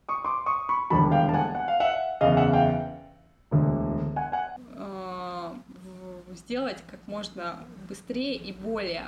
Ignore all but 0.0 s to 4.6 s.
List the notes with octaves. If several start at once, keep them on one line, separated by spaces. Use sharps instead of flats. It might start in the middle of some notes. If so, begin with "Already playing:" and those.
C#6 D#6
C6 D6
C#6 D#6
B5 C#6
E1 D#2 D3 G3 A5 B5
F5 G5
A5
F#5 G#5
F#5
F5
E5 F#5
F#1 E2 C#3 D#5 F5
E5 F#5
F5 G5
E1 D2 D3
F#5 G#5
F#5 G#5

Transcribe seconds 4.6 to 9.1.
э, в- сделать как можно быстрее и более